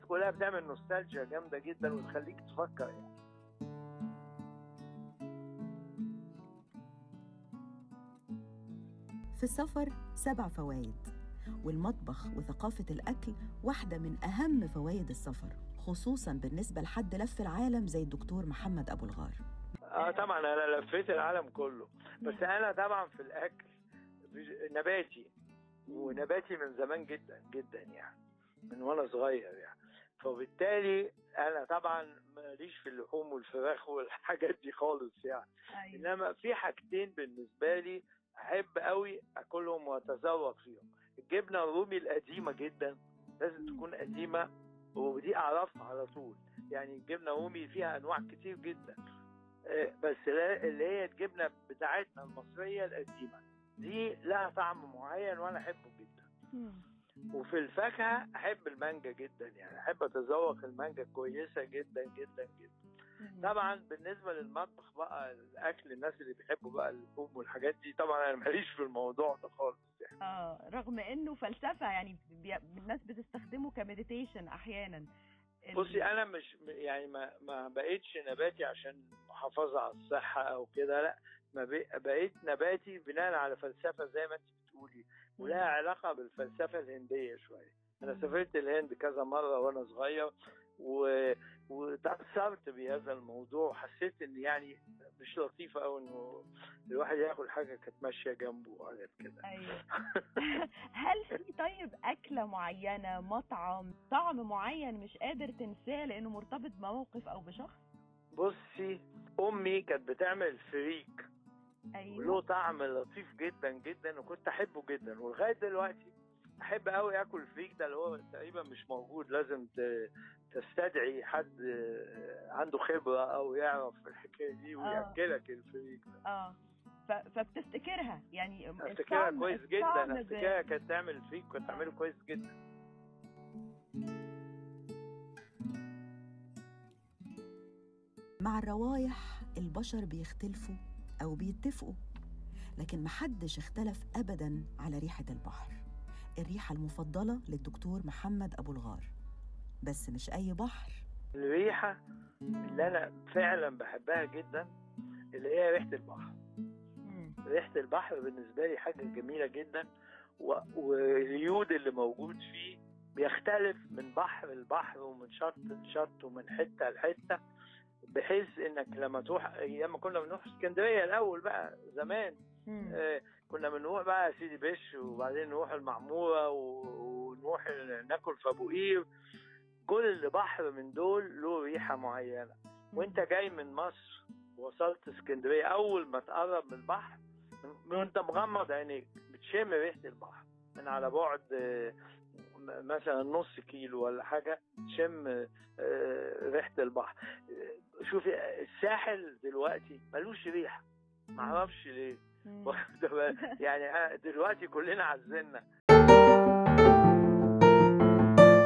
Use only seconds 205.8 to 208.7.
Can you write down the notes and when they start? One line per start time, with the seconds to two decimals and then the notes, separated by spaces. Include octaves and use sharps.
205.89 D#2 A4
206.08 G3 A#4
206.27 G3
206.46 G3
206.66 D#2
206.78 A4
206.84 A2 G4
207.04 F3
207.23 A2
207.42 A2
207.61 F3 A#4
207.80 F3
208.00 A2
208.19 A2
208.38 F3 D5